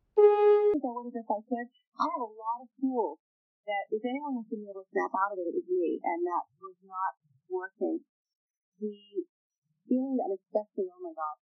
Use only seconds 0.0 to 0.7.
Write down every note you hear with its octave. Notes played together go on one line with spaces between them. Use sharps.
G#4